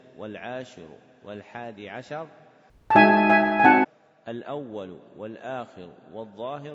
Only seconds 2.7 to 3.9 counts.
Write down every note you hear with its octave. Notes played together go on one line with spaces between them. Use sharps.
A5
G#3 D#4 F#4 E5 G#5
E5 G#5
G#5
C4 D#4 F#4 F#5 A5